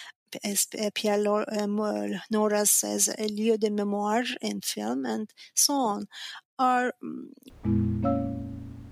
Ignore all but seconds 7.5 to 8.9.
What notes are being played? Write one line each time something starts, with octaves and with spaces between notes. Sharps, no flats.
F2 A#2 G#3 B3 E4
A#3 C#4 C#5 F5 E6